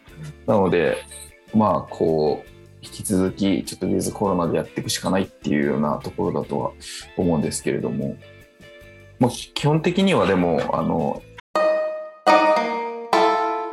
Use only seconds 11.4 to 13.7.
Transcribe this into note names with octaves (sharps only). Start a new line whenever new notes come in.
D#5
D#4 D5 D#5 F#5
A#3
E4 F4 A4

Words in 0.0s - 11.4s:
なので、まあこう、引き続きちょっとウィズコロナでやっていくしかないっていうようなところだとは思うんですけれども、まあ、基本的にはでも、あの、